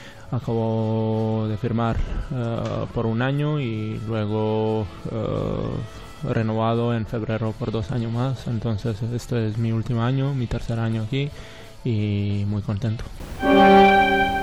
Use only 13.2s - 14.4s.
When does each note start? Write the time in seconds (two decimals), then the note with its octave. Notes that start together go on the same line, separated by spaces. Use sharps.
13.41 G3 C#4 G5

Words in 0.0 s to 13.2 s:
Acabó de firmar por un año y luego renovado en febrero por dos años más. Entonces este es mi último año, mi tercer año aquí y muy contento.